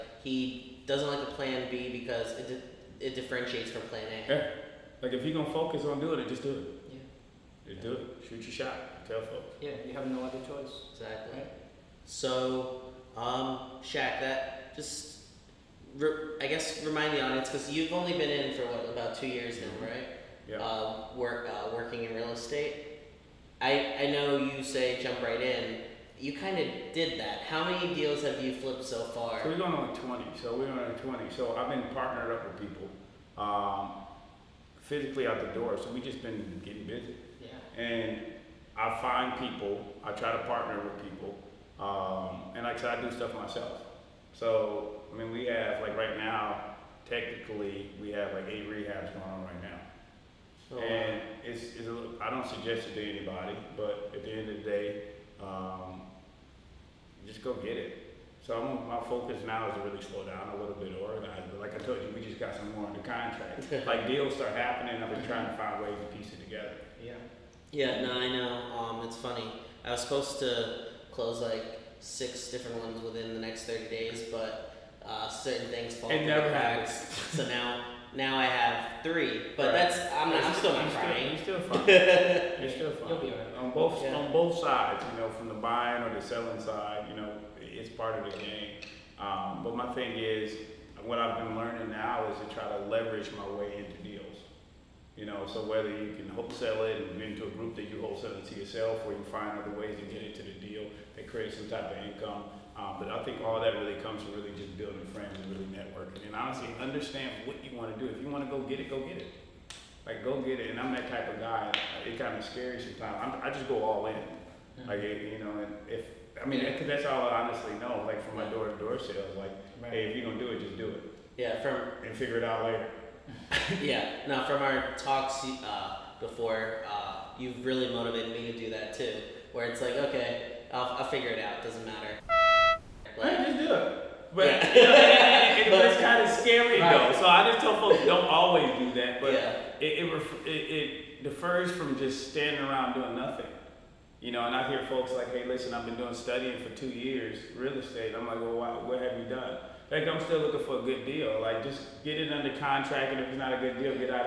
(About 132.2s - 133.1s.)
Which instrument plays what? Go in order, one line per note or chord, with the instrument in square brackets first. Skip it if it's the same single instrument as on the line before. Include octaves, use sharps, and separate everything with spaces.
[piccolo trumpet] E5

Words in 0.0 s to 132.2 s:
he doesn't like the plan B because it, di- it differentiates from plan A Yeah. Like if you're gonna focus on doing it, just do it. Yeah. Just do it. Shoot your shot. Tell folks. Yeah, you have no other choice. exactly Right. So, um, Shaq, that just, re- I guess, remind the audience because you've only been in for what about two years now, right? Yeah. Uh, work uh, working in real estate. I I know you say jump right in. You kind of did that. How many deals have you flipped so far? So we're going on 20. So we're on 20. So I've been partnered up with people, um, physically out the door. So we just been getting busy. Yeah. And I find people. I try to partner with people. Um, and like I said, I do stuff myself. So I mean, we have like right now, technically, we have like eight rehabs going on right now. Wow. And it's, it's a little, I don't suggest it to anybody, but at the end of the day, um, just go get it. So I'm, my focus now is to really slow down a little bit, organize. But like I told you, we just got some more in the contract. like deals start happening, I've been trying to find ways to piece it together. Yeah. Yeah, no, I know. Um, it's funny. I was supposed to close like six different ones within the next thirty days, but uh, certain things fall It through the cracks. so now, now I have three, but Right. that's I'm, not, I'm still not You're crying. You're still fine. You're still fine. You'll be alright. On both Yeah. on both sides, you know, from the buying or the selling side, you know, it's part of the game. Um, but my thing is, what I've been learning now is to try to leverage my way into deals. You know, so whether you can wholesale it and into a group that you wholesale it to yourself, or you find other ways to get into the deal that create some type of income. Um, but I think all that really comes from really just building friends and really networking. And honestly, understand what you want to do. If you want to go get it, go get it. Like go get it. And I'm that type of guy. It kind of scary sometimes. I'm, I just go all in. Like you know, and if I mean, because that's all I honestly know. Like from my door to door sales, like, Right. hey, if you're gonna do it, just do it Yeah, from and figure it out later. yeah, Now, from our talks uh, before, uh, you've really motivated me to do that too. Where it's like, okay, I'll, I'll figure it out. Doesn't matter.